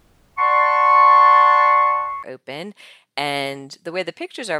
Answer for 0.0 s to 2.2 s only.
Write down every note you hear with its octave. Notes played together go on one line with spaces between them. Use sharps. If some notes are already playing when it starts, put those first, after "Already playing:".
D5 F#5 A5 C6 C#6